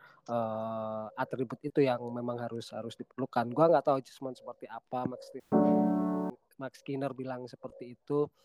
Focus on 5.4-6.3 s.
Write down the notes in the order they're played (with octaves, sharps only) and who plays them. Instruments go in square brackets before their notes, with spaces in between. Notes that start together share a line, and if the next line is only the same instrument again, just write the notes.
[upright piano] F#3 A3 D4